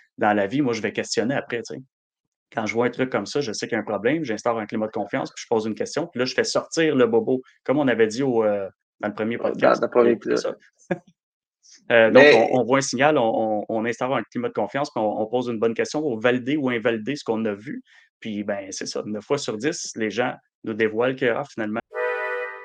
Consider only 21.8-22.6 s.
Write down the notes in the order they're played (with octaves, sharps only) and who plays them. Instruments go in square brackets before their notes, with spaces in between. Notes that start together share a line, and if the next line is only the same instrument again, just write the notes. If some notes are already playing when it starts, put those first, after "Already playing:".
[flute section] G4 A4 B4 D#5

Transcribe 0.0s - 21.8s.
Dans la vie, moi, je vais questionner après. Quand je vois un truc comme ça, je sais qu'il y a un problème, j'instaure un climat de confiance, puis je pose une question, puis là, je fais sortir le bobo, comme on avait dit au, euh, dans le premier podcast. Dans, le premier épisode. Euh, donc, on, voit un signal, on, instaure un climat de confiance, puis on, pose une bonne question pour valider ou invalider ce qu'on a vu. Puis, ben, c'est ça, 9 fois sur 10, les gens nous dévoilent que ah, finalement,